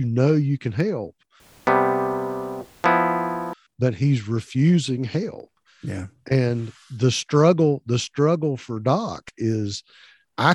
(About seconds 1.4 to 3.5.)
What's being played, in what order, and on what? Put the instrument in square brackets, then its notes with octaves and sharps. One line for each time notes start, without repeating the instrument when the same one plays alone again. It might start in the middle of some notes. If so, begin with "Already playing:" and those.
[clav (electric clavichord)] C3 G3 B3
F3 B3 E4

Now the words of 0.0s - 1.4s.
you know you can help,